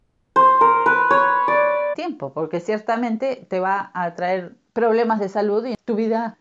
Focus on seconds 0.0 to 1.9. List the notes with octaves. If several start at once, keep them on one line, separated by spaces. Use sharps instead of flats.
C5
A#4
B4
C#5
D5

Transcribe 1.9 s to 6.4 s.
tiempo, porque ciertamente te va a traer problemas de salud y tu vida